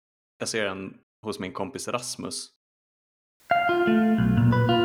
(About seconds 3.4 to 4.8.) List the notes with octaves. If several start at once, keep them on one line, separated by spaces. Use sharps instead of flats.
F5
F4
A3
B1
A#2
B4
F4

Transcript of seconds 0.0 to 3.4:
jag ser den hos min kompis Rasmus.